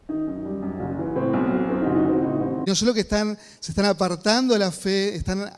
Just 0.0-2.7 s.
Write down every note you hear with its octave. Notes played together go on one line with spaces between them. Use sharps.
D#3 D#4
F#2
G3
F#2
F#1
E3
A2 C4
B1
F#3
F#2 C4 E4
F#1 D#4 F#4
D#4 F#4
D#3 C4 E4
A2 D#4
A1 C4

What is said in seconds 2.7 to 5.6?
no solo que están, se están apartando de la fe,